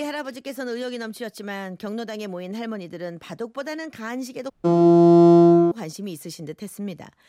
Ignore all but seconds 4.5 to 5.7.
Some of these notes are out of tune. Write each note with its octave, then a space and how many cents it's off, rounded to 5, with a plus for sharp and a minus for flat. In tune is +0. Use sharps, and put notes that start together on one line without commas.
F3 -40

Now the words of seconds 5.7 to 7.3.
관심이 있으신 듯 했습니다.